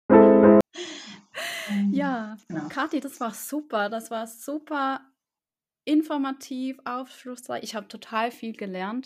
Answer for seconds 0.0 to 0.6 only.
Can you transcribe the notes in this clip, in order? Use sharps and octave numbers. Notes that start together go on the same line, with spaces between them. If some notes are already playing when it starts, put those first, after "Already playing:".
G#3 C4 E4 A4
G#3 C4 E4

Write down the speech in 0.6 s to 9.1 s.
ja, genau. Kathi, das war super. Das war super informativ, aufschlussreich. Ich habe total viel gelernt.